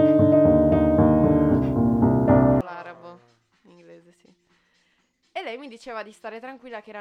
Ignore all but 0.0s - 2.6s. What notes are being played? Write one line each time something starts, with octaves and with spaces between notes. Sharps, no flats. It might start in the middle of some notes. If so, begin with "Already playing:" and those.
Already playing: D3 D#4
D3
D#4
D#2
D#2 D#4
D#2
D3
C2
A#2
C2
C2 D4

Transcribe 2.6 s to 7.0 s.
l'arabo. In inglese, sì. E lei mi diceva di stare tranquilla che era